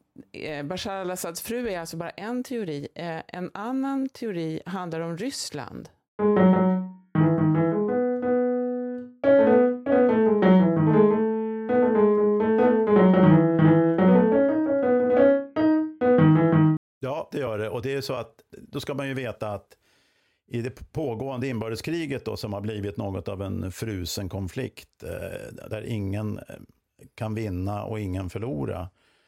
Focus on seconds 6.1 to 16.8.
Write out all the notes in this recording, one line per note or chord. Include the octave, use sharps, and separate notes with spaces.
G#3
F#3
F#3
D#3
E3
D#3
E3
G#3
B3
B3
C#4
A3
B3
C#4
B3
A3
G#3
F#3
E3
D#3
A3
G#3
A3
B3
A3
G#3
G#3
A3
B3
A3
G#3
F#3
F#3
D#3
E3
D#3
E3
F#3
B3
A3
C#4
D#4
C#4
B3
B3
B3
C#4
D#4
B3
D#3
E3
D#3